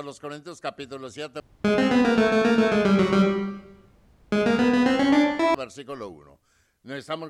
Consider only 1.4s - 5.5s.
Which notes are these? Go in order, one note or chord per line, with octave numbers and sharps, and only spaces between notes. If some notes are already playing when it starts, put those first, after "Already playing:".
G#3
C4
B3
A#3
A3
A3
A#3
A3
G#3
G3
F#3
G3
G#3
A#3
B3
B3
C4
C#4
D4
E4